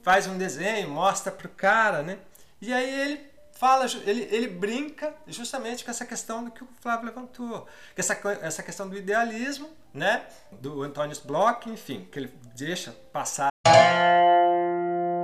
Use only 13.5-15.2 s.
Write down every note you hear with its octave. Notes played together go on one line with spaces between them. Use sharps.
E3
F3